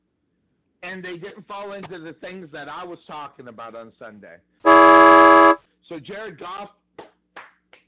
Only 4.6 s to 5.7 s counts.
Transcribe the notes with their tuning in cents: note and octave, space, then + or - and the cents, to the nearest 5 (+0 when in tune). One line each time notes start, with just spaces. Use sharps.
E4 +0 G#4 +5 C#5 +45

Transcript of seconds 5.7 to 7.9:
So Jared Goff,